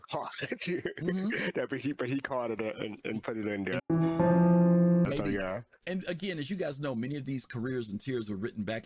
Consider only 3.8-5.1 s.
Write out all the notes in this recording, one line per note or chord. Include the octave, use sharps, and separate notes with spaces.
E3
F3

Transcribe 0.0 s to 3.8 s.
caught it. that but he but he caught it and, and put it in there.